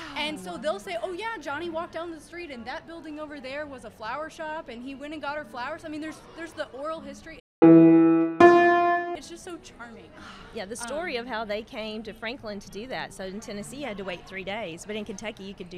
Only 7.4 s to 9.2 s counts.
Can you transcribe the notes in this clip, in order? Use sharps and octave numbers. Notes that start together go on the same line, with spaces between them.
E3
F4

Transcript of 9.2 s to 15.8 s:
It's just so charming. Yeah, the story Um, of how they came to Franklin to do that. So in Tennessee, you had to wait three days, but in Kentucky, you could do